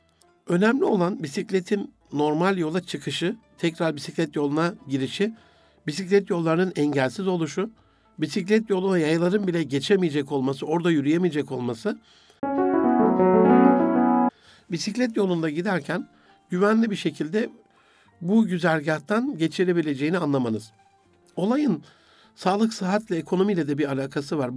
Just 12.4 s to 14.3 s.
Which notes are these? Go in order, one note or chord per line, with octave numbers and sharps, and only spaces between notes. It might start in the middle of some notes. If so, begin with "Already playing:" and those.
C#4
F#4
E4
B3
A3
F#3
F#3
A3
C#4
B3
C#4
E4
B3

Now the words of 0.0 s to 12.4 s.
Önemli olan bisikletin normal yola çıkışı, tekrar bisiklet yoluna girişi, bisiklet yollarının engelsiz oluşu, bisiklet yoluna yayların bile geçemeyecek olması, orada yürüyemeyecek olması,